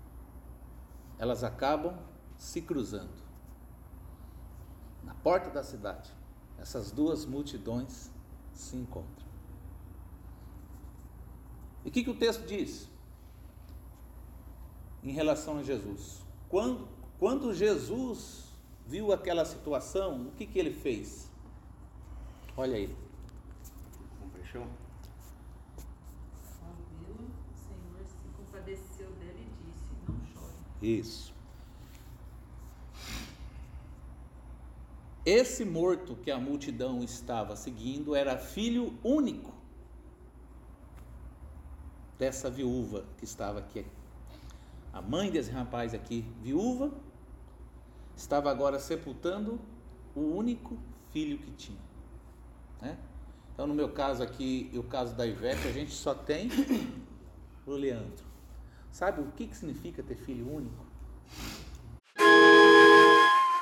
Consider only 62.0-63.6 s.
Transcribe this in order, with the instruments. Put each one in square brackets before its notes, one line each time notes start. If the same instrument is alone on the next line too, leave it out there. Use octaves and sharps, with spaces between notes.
[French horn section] E4 G#4 A#4 [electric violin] G#5 G#6 [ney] C6